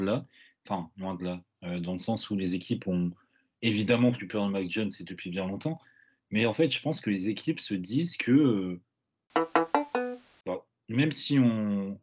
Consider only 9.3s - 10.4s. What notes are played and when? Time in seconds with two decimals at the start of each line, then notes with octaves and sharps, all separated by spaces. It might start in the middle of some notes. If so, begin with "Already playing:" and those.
9.36 E3
9.55 E3
9.74 D4
9.95 B3